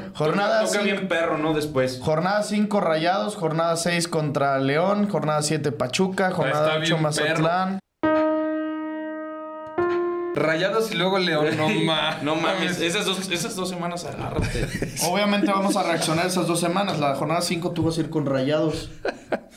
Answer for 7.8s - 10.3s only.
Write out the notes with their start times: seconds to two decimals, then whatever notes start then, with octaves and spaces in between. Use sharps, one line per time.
8.03 D#4
9.78 F4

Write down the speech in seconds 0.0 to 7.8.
Jornada Toca, bien perro, ¿no? Después. Jornada 5 Rayados, jornada 6 contra León, jornada 7 Pachuca, jornada 8 Mazatlán.